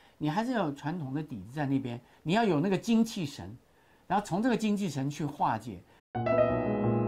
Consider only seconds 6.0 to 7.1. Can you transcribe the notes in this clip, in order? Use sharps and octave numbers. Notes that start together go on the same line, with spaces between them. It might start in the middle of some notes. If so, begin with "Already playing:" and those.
A#2 F#5
E5
B3
D#5
B1
G#3
A#2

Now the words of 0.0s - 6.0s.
你还是要有传统的底子在那边，你要有那个精气神。然后从这个精气神去化解，